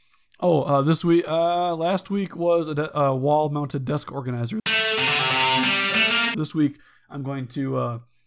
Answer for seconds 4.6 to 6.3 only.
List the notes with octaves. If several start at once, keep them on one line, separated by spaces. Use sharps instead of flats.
A3
C3
D3
C3
C3
G3
A3
A#3